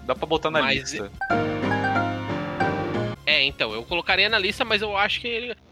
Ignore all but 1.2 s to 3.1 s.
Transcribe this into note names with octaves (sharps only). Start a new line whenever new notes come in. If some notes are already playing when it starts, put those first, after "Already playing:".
G5
A#1 G#2 D#3 A#3 F5
G#2 D#3 G3 C4
G#5
G5
G#2 F3 C4 F5
F1 F2 D3
G1 F2 D#3 G3 D4 G5
A#2 G#3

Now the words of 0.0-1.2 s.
Dá pra botar na Mas- lista.